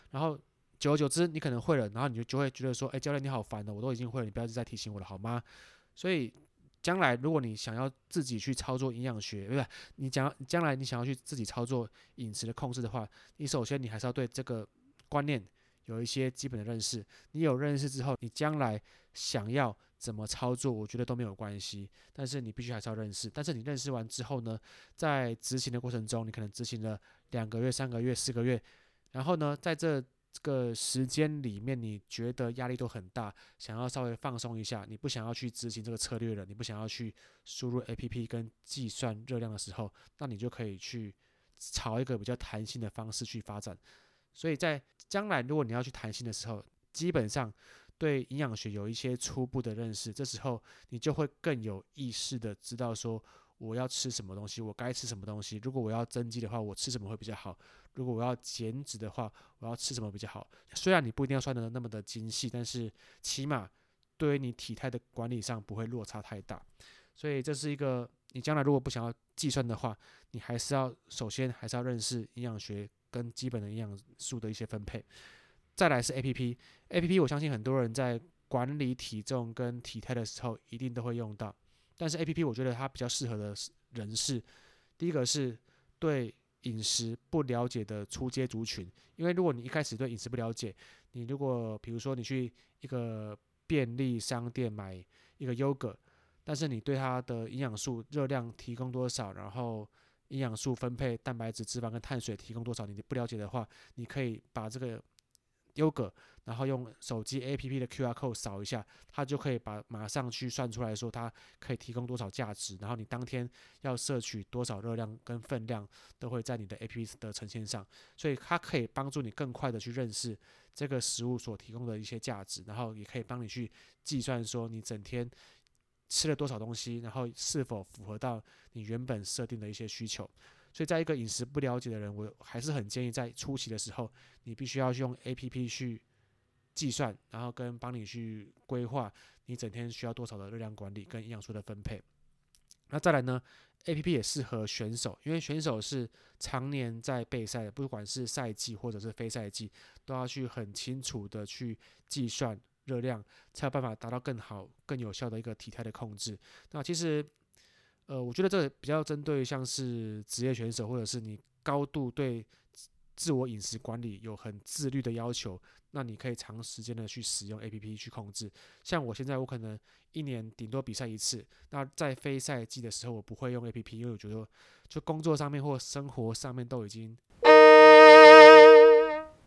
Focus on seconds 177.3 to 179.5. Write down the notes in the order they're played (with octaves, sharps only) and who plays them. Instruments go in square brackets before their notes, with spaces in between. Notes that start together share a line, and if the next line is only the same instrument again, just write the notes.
[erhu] D#4 [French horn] A#4